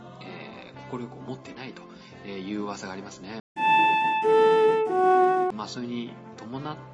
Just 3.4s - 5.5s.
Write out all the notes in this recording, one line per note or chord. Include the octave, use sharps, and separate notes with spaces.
A5
A4
F#4